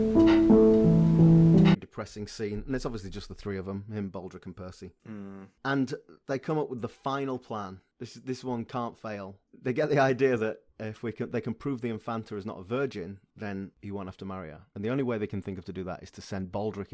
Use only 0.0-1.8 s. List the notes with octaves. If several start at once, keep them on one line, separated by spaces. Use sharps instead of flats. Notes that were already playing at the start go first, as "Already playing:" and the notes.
Already playing: A3
E4
A3
E3
E3
G3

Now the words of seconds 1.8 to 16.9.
depressing scene, and it's obviously just the three of them, him, Baldrick, and Percy. Mm. And they come up with the final plan. This this one can't fail. They get the idea that if we can, they can prove the Infanta is not a virgin, then he won't have to marry her. And the only way they can think of to do that is to send Baldrick